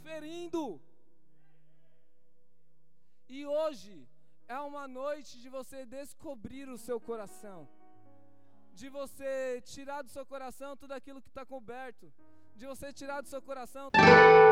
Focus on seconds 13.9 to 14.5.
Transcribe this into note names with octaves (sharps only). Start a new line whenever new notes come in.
G4 A4 B4 F#5 A5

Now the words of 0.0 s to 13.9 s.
ferindo. E hoje é uma noite de você descobrir o seu coração, de você tirar do seu coração tudo aquilo que está coberto, de você tirar do seu coração